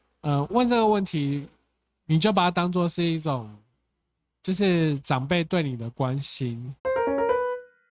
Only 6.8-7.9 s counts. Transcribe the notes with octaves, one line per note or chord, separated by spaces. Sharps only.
C5
A#4
C#4
A#4
B4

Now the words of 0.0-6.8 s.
呃，问这个问题，你就把它当做是一种，就是长辈对你的关心。